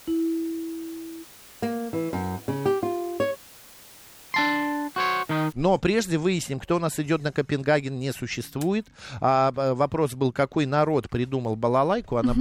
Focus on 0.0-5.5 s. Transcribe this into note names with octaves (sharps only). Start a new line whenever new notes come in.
E4
A#3
E3
F#2
C#3
G4
F4
C#5
D4 A5 C6
F#4 C5 C#5
D#3 D#4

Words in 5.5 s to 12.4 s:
Но прежде выясним, кто у нас идет на Копенгаген, не существует. А, вопрос был, какой народ придумал балалайку. Она угу.